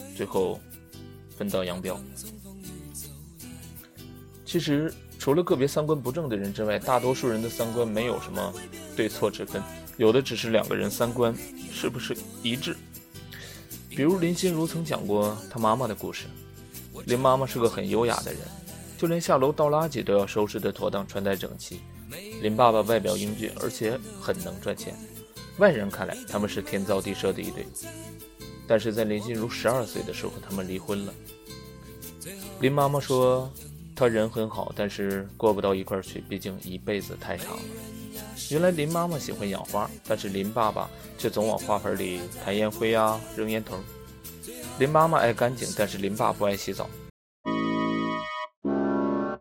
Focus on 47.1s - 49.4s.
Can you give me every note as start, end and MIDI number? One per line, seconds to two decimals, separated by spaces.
47.46 48.22 33
47.46 48.44 75
47.46 48.44 83
47.46 48.44 85
48.65 49.30 37
48.65 49.34 47
48.65 49.34 55
48.65 49.34 57